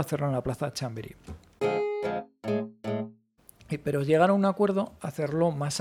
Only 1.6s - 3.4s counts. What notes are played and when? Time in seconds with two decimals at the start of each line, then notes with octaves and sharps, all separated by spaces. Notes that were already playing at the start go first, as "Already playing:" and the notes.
1.61 F2 D3 F3 G#3 G#4
2.02 F2 D3 F3 G#3
2.44 A2 G#3
2.84 A2 G#3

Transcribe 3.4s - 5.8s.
Pero llegaron a un acuerdo a hacerlo más